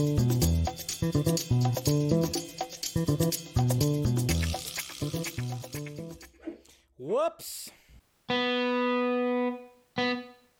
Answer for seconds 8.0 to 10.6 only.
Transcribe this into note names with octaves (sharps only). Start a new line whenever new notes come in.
B3
B3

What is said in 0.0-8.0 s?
Whoops.